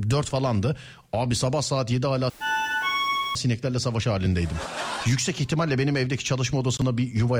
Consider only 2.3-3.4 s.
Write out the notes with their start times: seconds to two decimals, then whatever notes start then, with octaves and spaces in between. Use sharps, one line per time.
2.42 A5 F#6
2.83 C#6